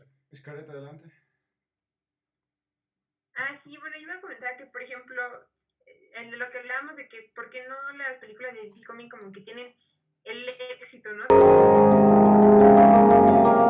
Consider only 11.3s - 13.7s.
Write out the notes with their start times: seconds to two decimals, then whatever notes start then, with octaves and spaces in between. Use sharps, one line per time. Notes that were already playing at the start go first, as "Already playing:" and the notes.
Already playing: F#2 G#4 A#4 C5 D#5
11.41 D#3
11.58 G#2
11.75 G#2
11.91 C3
12.09 F3
12.25 G#3
12.42 C3
12.60 C#3
12.77 C#3
12.94 A#3
13.10 F#2
13.27 C3 F5
13.45 A#3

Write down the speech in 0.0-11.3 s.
Escaret, adelante. Ah, sí, bueno, yo iba a comentar que, por ejemplo, en lo que hablábamos de que por qué no las películas de DC Comics como que tienen el éxito, ¿no?